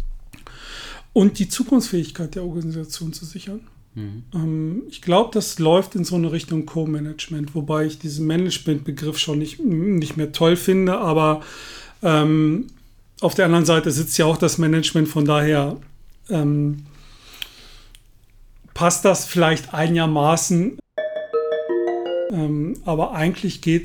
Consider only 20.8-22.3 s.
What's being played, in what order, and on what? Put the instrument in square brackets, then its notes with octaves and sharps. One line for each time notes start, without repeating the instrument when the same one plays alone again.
[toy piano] D#5
D#5
A#4
D#5
F4
F5
C5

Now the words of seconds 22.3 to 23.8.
ähm, aber eigentlich geht